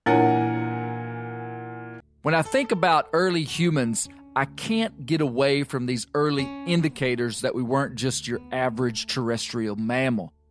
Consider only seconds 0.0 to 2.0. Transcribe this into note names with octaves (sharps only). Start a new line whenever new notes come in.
A#2 E3 D4 A#4 C#5 F#5 G#5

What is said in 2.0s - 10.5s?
When I think about early humans, I can't get away from these early indicators that we weren't just your average terrestrial mammal.